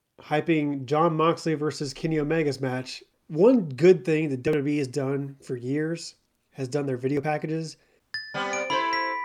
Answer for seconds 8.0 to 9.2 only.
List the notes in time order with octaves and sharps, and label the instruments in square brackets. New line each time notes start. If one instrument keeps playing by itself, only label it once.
[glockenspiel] A6
[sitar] G3 B3 C4
[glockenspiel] D7
[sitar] E4 A4 C5 [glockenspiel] B5
[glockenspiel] B6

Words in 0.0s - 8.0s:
hyping Jon Moxley versus Kenny Omega's match. One good thing that WWE has done for years has done their video packages,